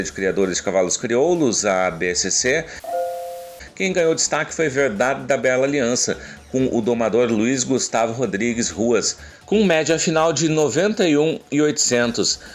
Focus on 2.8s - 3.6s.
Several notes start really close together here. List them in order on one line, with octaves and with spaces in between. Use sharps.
E5 F5 C5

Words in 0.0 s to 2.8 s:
de Criadores de Cavalos Crioulos, a BSC,